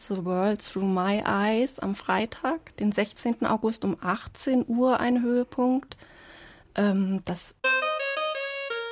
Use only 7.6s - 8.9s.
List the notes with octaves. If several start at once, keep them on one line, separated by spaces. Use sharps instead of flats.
C5
D#5
C#5
D#5
C#5
A#4